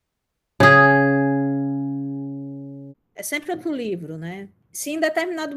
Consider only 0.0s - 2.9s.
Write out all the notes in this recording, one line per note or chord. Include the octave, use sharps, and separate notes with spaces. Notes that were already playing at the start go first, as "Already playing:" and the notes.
C#3 G#4